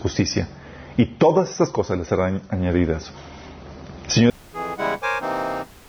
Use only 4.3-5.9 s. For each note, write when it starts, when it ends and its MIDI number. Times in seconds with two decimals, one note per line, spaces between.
4.54 4.74 41
4.54 4.74 52
4.54 4.74 68
4.78 4.94 40
4.78 4.94 49
4.78 4.94 55
4.78 4.94 56
4.78 4.94 64
4.78 4.94 78
5.02 5.18 70
5.02 5.18 72
5.02 5.18 73
5.02 5.18 80
5.02 5.18 86
5.21 5.62 48
5.21 5.62 52
5.21 5.62 58
5.21 5.62 60
5.21 5.62 63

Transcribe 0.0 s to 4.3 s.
justicia y todas estas cosas les serán añadidas. Señor